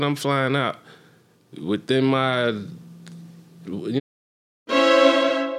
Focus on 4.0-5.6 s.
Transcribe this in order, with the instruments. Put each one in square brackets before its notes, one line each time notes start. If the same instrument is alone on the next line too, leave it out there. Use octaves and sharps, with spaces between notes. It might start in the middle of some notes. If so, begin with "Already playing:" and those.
[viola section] C#4 E4 C5 C#5 E5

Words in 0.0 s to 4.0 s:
I'm flying out within my, you